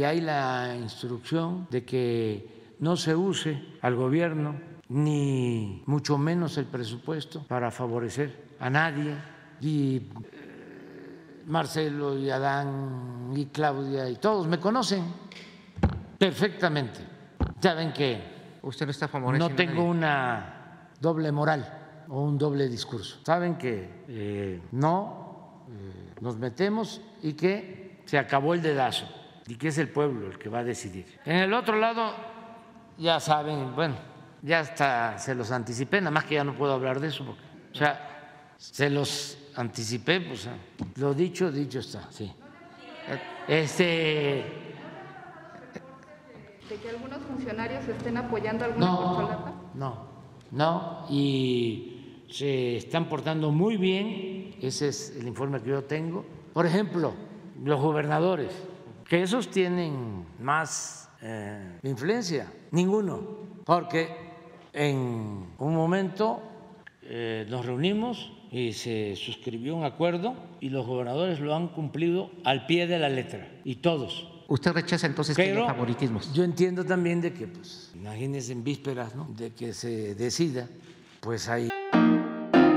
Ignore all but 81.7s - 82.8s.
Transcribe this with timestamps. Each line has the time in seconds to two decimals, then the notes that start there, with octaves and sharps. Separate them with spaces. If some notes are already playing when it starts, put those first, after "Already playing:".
Already playing: G4
81.93 F3 A#3 D#4
82.54 D#3 G3 C4 D#4 F4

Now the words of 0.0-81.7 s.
hay la instrucción de que no se use al gobierno ni mucho menos el presupuesto para favorecer a nadie y Marcelo y Adán y Claudia y todos me conocen perfectamente saben que Usted no está favoreciendo. no tengo una doble moral o un doble discurso. Saben que eh, no eh, nos metemos y que se acabó el dedazo y que es el pueblo el que va a decidir. En el otro lado, ya saben, bueno, Ya hasta se los anticipé, nada más que ya no puedo hablar de eso. Porque, o sea, se los anticipé, pues ah, lo dicho, dicho está, sí. Este. De que algunos funcionarios estén apoyando alguna corcholata. No, no, y se están portando muy bien, ese es el informe que yo tengo. Por ejemplo, los gobernadores, que esos tienen más eh, influencia, ninguno, porque en un momento eh, nos reunimos y se suscribió un acuerdo y los gobernadores lo han cumplido al pie de la letra, y todos. ¿Usted rechaza entonces que haya favoritismos? Yo entiendo también de que, pues, imagínense en vísperas, ¿no? De que se decida, pues hay